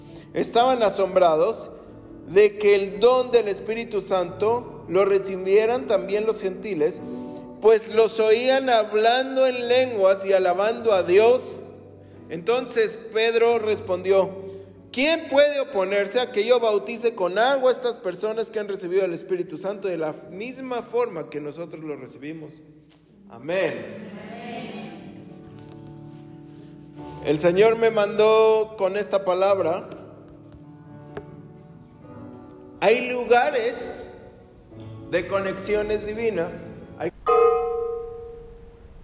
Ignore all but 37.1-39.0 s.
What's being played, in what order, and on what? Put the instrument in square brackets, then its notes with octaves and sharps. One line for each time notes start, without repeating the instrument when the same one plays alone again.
[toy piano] A4 A#4 F#5 C6 D#6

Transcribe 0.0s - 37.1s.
estaban asombrados de que el don del Espíritu Santo lo recibieran también los gentiles, pues los oían hablando en lenguas y alabando a Dios. Entonces Pedro respondió, ¿quién puede oponerse a que yo bautice con agua a estas personas que han recibido el Espíritu Santo de la misma forma que nosotros lo recibimos? Amén. El Señor me mandó con esta palabra. Hay lugares de conexiones divinas, hay